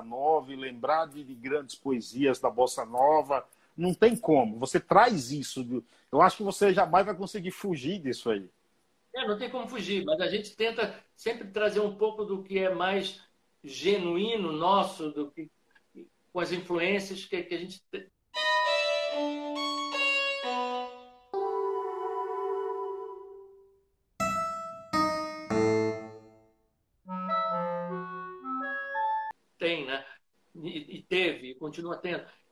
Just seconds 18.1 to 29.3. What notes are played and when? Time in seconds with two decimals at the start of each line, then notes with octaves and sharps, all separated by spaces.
18.34 D#5 B5
18.65 D5 E5
19.11 D4
19.56 C#6
19.91 C#5
20.43 B3
21.34 F#4 G4 A4 B5
24.20 E5
24.93 D#4
25.51 A2
27.08 F#3
27.29 E5
27.50 F3
27.90 F#4
28.42 C4
28.62 C#5
28.95 A5